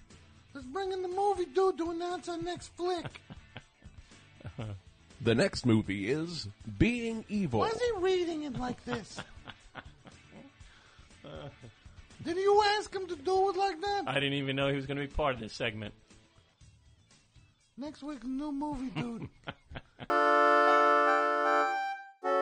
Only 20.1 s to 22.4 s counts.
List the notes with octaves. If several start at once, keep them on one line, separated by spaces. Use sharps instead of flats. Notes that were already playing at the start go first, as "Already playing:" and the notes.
Already playing: D4 F4 A4
F#5
G5
G5
C#4 F#4 A4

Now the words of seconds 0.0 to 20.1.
Let's bring in the movie dude to announce our next flick. The next movie is Being Evel. Why is he reading it like this? Did you ask him to do it like that? I didn't even know he was going to be part of this segment. Next week's new movie, dude.